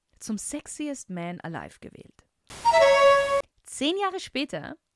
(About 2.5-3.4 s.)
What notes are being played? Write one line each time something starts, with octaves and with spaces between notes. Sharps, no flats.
A#5
E5
C#5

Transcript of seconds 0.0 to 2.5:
zum Sexiest Man Alive gewählt.